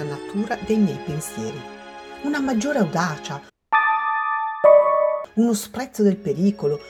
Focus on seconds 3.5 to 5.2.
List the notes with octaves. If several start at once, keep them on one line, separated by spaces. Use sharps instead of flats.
A5 D6 D#6 A6
D5 D#5 B5 C#6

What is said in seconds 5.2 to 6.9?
uno sprezzo del pericolo,